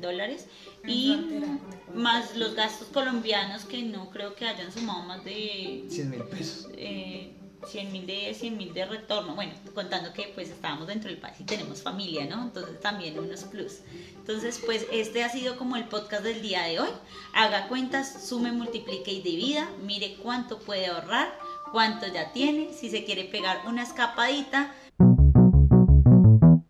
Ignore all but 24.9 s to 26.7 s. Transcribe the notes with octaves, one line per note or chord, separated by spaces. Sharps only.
B2 F#3
C#2
B2 F#3
C#2
B2 F#3
C#2
B2
F#3
A2
E3 B3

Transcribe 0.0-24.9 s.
dólares y más los gastos colombianos que no creo que hayan sumado más de 100 mil pesos. eh, 100 mil de 100 mil de retorno. Bueno, contando que pues estábamos dentro del país y tenemos familia, ¿no? Entonces también unos plus. Entonces, pues este ha sido como el podcast del día de hoy. Haga cuentas, sume, multiplique y divida. Mire cuánto puede ahorrar, cuánto ya tiene. Si se quiere pegar una escapadita,